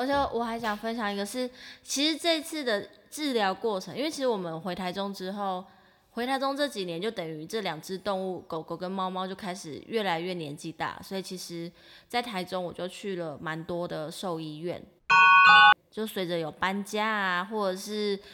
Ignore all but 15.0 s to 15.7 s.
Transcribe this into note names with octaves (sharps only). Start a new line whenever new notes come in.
A#5 C#6 F#6 D#7
G#5 D#6 F#6 F7
F#7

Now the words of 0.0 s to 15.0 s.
而且我还想分享一个是，是其实这次的治疗过程，因为其实我们回台中之后。回台中这几年，就等于这两只动物，狗狗跟猫猫就开始越来越年纪大，所以其实，在台中我就去了蛮多的兽医院，